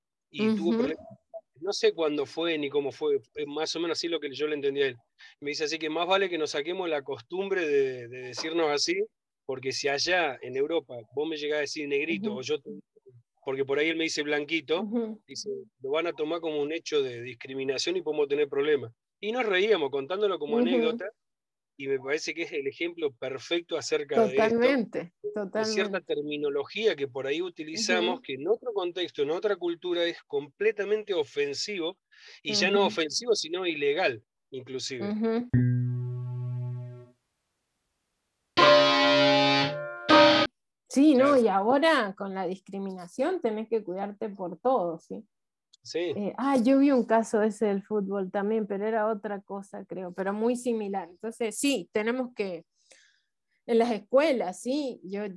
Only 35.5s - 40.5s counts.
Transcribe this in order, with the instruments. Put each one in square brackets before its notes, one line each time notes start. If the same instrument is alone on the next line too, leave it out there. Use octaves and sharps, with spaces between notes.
[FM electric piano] B2
[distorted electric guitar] C#3 [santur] F4 C5 D5
[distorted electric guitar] C#2 A#2 [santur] D#4 D5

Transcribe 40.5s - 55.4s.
Sí, ¿no? Y ahora con la discriminación tenés que cuidarte por todo, ¿sí? Sí. Eh, ah, yo vi un caso ese del fútbol también, pero era otra cosa, creo, pero muy similar. Entonces, sí, tenemos que, en las escuelas, sí, yo,